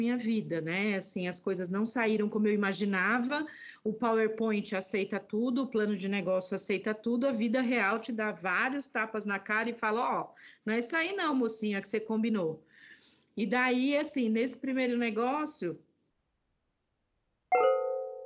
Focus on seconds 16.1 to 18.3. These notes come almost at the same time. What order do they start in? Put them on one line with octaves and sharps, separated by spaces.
F#5 B4 A5 A4 C5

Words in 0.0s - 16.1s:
minha vida, né? Assim, as coisas não saíram como eu imaginava. O PowerPoint aceita tudo, o plano de negócio aceita tudo, a vida real te dá vários tapas na cara e fala: "Ó, oh, não é isso aí não, mocinha, que você combinou". E daí, assim, nesse primeiro negócio,